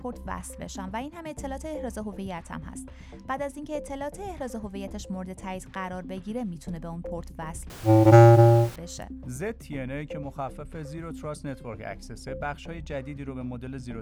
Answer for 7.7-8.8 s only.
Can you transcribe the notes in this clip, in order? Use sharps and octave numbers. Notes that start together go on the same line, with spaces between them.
A2
A2
A#2
A#2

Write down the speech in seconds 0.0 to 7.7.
پورت وصل بشم و این هم اطلاعات احراز هویت هم هست. بعد از اینکه اطلاعات احراز هویتش مورد تایید قرار بگیره می‌تونه به اون پورت وصل